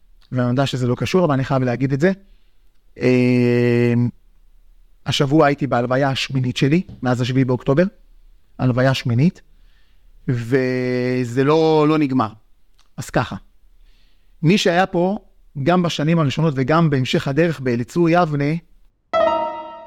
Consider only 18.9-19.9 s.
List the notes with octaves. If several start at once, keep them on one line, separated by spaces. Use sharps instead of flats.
E5
D#5
A#5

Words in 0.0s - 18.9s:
ואני יודע שזה לא קשור, אבל אני חייב להגיד את זה. אה, השבוע הייתי בהלוויה השמינית שלי, מאז השביעי באוקטובר, הלוויה שמינית, וזה לא, לא נגמר. אז ככה, מי שהיה פה, גם בשנים הראשונות וגם בהמשך הדרך באליצור יבנה,